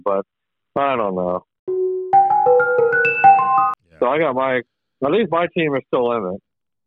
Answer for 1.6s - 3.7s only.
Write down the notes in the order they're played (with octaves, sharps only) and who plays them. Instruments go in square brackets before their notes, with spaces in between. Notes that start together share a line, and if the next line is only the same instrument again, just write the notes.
[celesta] F#4
G5
G#5
B4
F6
A#4
F#6
E7
G5
C6
D#6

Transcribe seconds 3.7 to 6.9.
Yeah. So I got my at least my team is still in it.